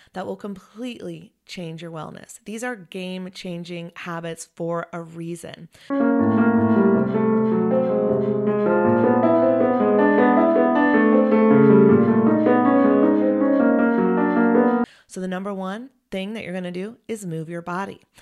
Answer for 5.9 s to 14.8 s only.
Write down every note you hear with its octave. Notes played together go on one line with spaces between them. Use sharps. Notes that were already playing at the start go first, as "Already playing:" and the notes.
Already playing: C#4
A#3
A2
A#3
A2
G3
C3
A3
C3
F#3
C4
G#3
C3
G#3
G#3
F3
A#2
B3
E4
C4
B3
G#3
D4
B3
E4
B3
D4
A3
C4
A3
C#3
G3
A#2
A3
D#4
B3
C#4
G#3
D#4
C4
C#4
A#3
A#3
F#3
D4
A#3
B3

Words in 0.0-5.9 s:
that will completely change your wellness. These are game changing habits for a reason.